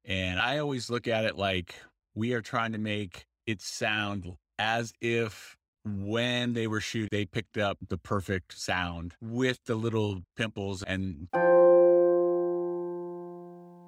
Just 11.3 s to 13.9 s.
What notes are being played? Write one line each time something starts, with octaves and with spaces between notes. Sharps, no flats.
F3 G5